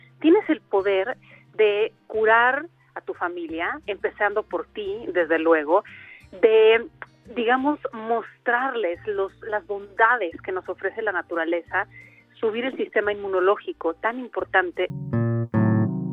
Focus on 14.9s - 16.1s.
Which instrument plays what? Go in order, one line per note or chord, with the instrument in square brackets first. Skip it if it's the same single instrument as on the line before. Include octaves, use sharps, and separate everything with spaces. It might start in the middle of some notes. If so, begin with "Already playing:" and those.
Already playing: [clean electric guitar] D#2 C#3 F#3
[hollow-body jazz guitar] A#2
[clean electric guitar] C2 C3 D#3 F#3 [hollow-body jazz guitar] A2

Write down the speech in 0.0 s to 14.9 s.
tienes el poder de curar a tu familia, empezando por ti, desde luego, de, digamos, mostrarles los, las bondades que nos ofrece la naturaleza, subir el sistema inmunológico, tan importante